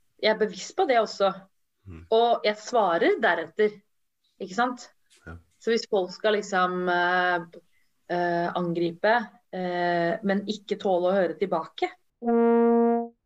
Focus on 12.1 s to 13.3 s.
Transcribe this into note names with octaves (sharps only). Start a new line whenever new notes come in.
A#3